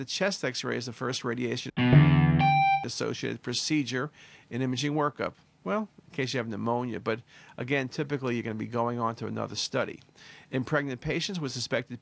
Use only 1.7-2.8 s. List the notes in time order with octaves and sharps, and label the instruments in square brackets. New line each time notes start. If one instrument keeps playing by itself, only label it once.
[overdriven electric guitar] B2
[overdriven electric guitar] E2 [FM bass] D3
[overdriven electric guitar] G5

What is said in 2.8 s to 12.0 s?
associated procedure in imaging workup. Well, in case you have pneumonia, but again, typically you're going to be going on to another study. In pregnant patients with suspected